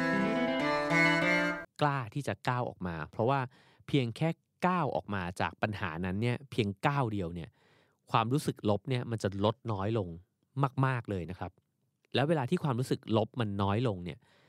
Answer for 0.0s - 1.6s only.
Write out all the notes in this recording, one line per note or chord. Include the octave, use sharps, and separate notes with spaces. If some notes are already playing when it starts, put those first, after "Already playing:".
Already playing: E3 C4
G3
A3
B3
C4
D3 D4
E3
D4
F3 D4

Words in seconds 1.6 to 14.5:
กล้าที่จะก้าวออกมา เพราะว่าเพียงแค่ก้าวออกมาจากปัญหานั้นเนี่ยเพียงก้าวเดียวเนี่ยความรู้สึกลบเนี่ยมันจะลดน้อยลงมาก ๆเลยนะครับแล้วเวลาที่ความรู้สึกลบมันน้อยลงเนี่ย